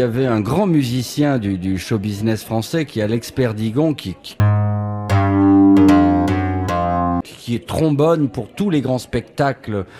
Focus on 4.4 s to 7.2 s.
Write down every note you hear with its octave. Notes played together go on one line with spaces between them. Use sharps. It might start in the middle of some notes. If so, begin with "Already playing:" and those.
Already playing: G#2
G2
F#2
F2
F#2
F2